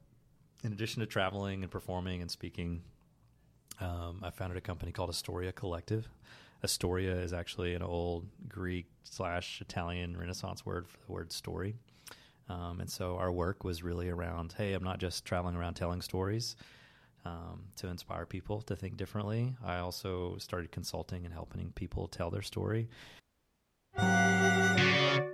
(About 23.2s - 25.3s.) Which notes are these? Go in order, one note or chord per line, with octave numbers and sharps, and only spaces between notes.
G#2 F#3 G4 F5 F#5
C#3 F#4 D5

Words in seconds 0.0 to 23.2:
in addition to traveling and performing and speaking, um, I founded a company called Astoria Collective. Astoria is actually an old Greek slash Italian Renaissance word for the word story. Um, and so our work was really around hey, I'm not just traveling around telling stories um, to inspire people to think differently. I also started consulting and helping people tell their story.